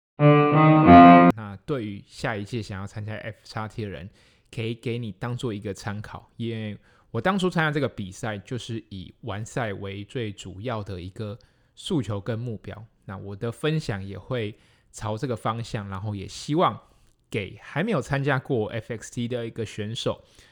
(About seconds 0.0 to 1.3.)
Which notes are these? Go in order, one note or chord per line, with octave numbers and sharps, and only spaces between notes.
D3
D#3
F2 F3